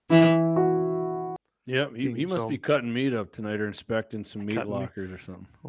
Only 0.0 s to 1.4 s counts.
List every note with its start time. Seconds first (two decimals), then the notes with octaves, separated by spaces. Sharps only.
0.10 E3 E4
0.56 F#4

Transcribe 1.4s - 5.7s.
yeah, he, he must So- be cutting meat up tonight or inspecting some meat Cutting meat. lockers or something.